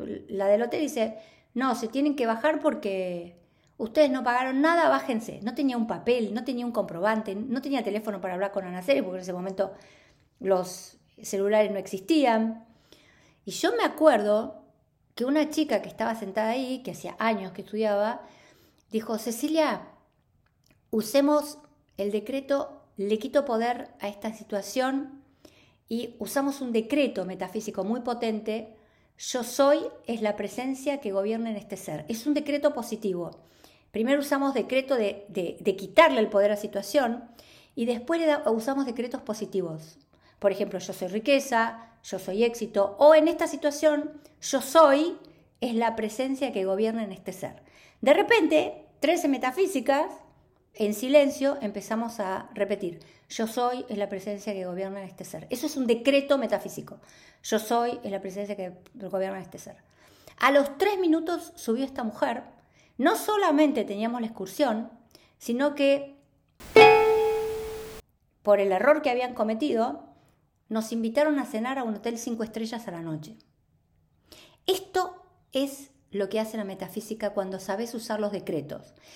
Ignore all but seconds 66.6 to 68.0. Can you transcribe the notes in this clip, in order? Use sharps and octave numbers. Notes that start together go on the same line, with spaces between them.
A4 F#5 G#5